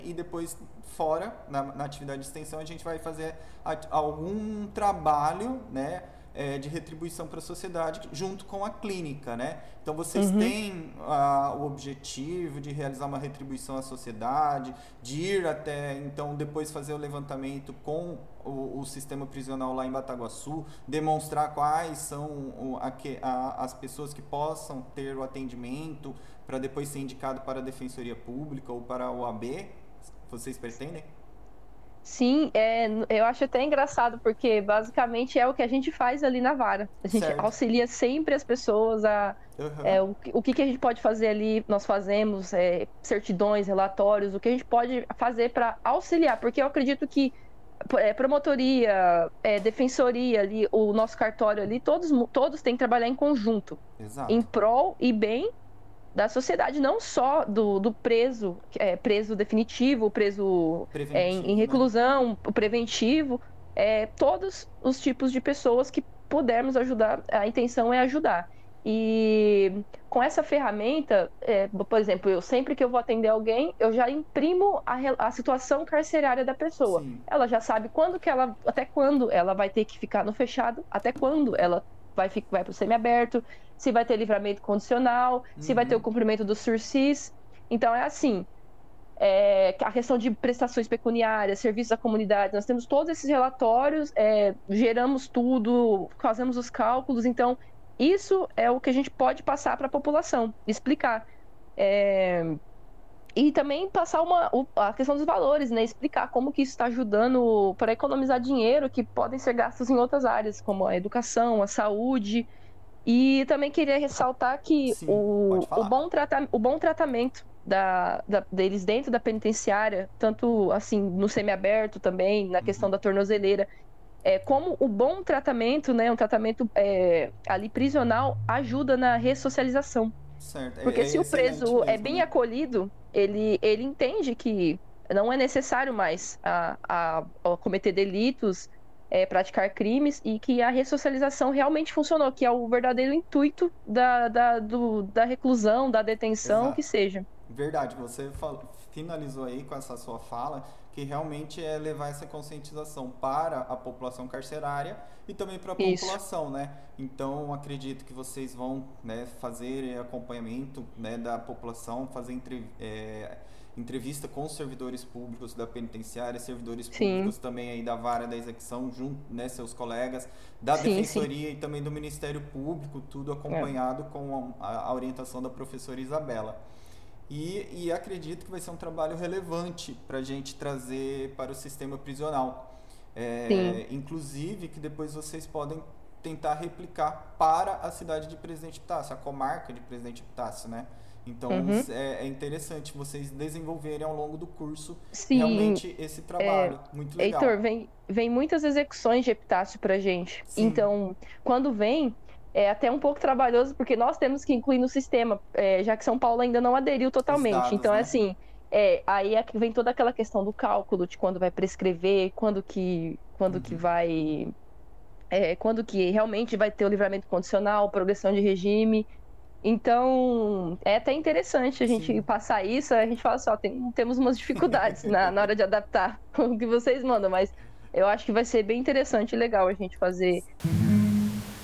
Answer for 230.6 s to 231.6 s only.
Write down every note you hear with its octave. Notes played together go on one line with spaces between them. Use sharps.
E3
G#2
A2
G#3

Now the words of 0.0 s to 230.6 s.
E depois, fora, na, na atividade de extensão, a gente vai fazer a, algum trabalho, né? É, de retribuição para a sociedade junto com a clínica, né? Então vocês uhum. têm uh, o objetivo de realizar uma retribuição à sociedade, de ir até então depois fazer o levantamento com o, o sistema prisional lá em Bataguaçu, demonstrar quais são a, a, as pessoas que possam ter o atendimento para depois ser indicado para a defensoria pública ou para a OAB. Vocês pretendem? Sim, é, eu acho até engraçado, porque basicamente é o que a gente faz ali na vara. A gente certo. auxilia sempre as pessoas a. Uhum. É, o, o que, que a gente pode fazer ali, nós fazemos é, certidões, relatórios, o que a gente pode fazer para auxiliar, porque eu acredito que é, promotoria, é, defensoria ali, o nosso cartório ali, todos, todos têm que trabalhar em conjunto. Exato. Em prol e bem da sociedade, não só do, do preso, é, preso definitivo, preso é, em, em, né? reclusão, né? preventivo, é, todos os tipos de pessoas que pudermos ajudar, a intenção é ajudar. E com essa ferramenta, é, por exemplo, eu sempre que eu vou atender alguém, eu já imprimo a, a situação carcerária da pessoa. Sim. Ela já sabe quando que ela, até quando ela vai ter que ficar no fechado, até quando ela vai, vai para o semiaberto, se vai ter livramento condicional, uhum. se vai ter o uhum. cumprimento do sursis. Então é assim. É, a questão de prestações pecuniárias, serviços à comunidade, nós temos todos esses relatórios, é, geramos tudo, fazemos os cálculos, então isso é o que a gente pode passar para a população, explicar. É, e também passar uma, a questão dos valores, né? Explicar como que isso está ajudando para economizar dinheiro que podem ser gastos em outras áreas, como a educação, a saúde. E também queria ressaltar que Sim, o, o, bom o bom tratamento da, da, deles dentro da penitenciária, tanto assim no semiaberto também, na uhum. questão da tornozeleira, é, como o bom tratamento, né, um tratamento é, ali prisional, ajuda na ressocialização. Certo. Porque é, se o preso mesmo, é bem né? acolhido, ele, ele entende que não é necessário mais a, a, a cometer delitos, é, praticar crimes e que a ressocialização realmente funcionou, que é o verdadeiro intuito da, da, do, da reclusão, da detenção, Exato. que seja. Verdade, você finalizou aí com essa sua fala que realmente é levar essa conscientização para a população carcerária e também para a população, né? Então acredito que vocês vão né, fazer acompanhamento né, da população, fazer entre, é, entrevista com servidores públicos da penitenciária, servidores sim. públicos também aí da vara da execução, junto, né, seus colegas, da sim, defensoria sim. e também do Ministério Público, tudo acompanhado é. com a, a orientação da professora Isabela. E, e acredito que vai ser um trabalho relevante para a gente trazer para o sistema prisional. É, inclusive que depois vocês podem tentar replicar para a cidade de Presidente Epitácio, a comarca de Presidente Epitácio, né? Então uhum. é, é, interessante vocês desenvolverem ao longo do curso Sim. realmente esse trabalho. É, muito legal. Heitor, vem, vem muitas execuções de Epitácio pra gente. Sim. Então, quando vem, é até um pouco trabalhoso, porque nós temos que incluir no sistema, é, já que São Paulo ainda não aderiu totalmente. Dados, então, né? assim, é, aí é vem toda aquela questão do cálculo de quando vai prescrever, quando que, quando uhum. que vai. É, quando que realmente vai ter o livramento condicional, progressão de regime. Então, é até interessante a gente Sim. passar isso. A gente fala só, assim, tem, temos umas dificuldades na, na hora de adaptar o que vocês mandam, mas eu acho que vai ser bem interessante e legal a gente fazer,